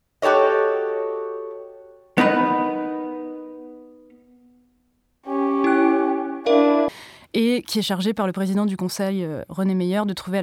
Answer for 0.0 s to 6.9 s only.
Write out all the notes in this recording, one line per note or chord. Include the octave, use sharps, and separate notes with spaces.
F#4 G4 A4 C#5 D#5
B3 D#4 A#4 B4
C#4 G4
E4 F#6
D4 E4 A#4 F5